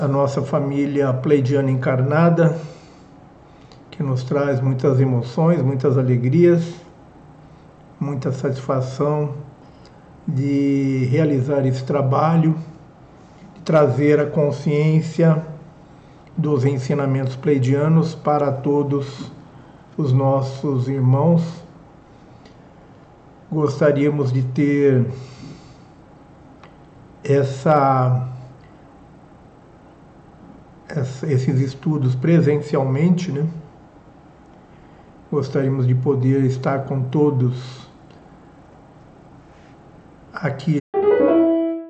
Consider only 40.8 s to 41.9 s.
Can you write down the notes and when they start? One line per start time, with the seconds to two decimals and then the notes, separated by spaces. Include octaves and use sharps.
40.94 G4
41.02 G#4
41.11 B4
41.19 C#4
41.28 E4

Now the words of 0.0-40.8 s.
a nossa família pleidiana encarnada, que nos traz muitas emoções, muitas alegrias, muita satisfação de realizar esse trabalho, de trazer a consciência dos ensinamentos pleidianos para todos os nossos irmãos. Gostaríamos de ter essa, esses estudos presencialmente, né? Gostaríamos de poder estar com todos aqui